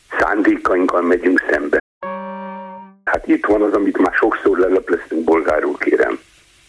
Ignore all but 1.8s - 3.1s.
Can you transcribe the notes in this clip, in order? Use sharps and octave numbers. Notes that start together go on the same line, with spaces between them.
G3 C#5 A#5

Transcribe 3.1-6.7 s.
Hát itt van az, amit már sokszor lelepleztünk bolgárul, kérem.